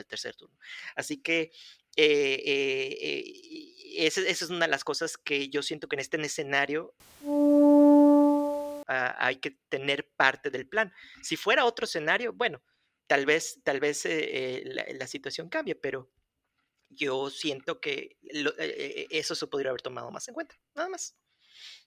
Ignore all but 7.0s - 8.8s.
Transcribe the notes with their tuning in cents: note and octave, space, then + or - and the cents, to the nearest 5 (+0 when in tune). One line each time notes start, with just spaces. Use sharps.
D4 -20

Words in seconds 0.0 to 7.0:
el tercer turno. Así que eh, eh, esa, es una de las cosas que yo siento que en este escenario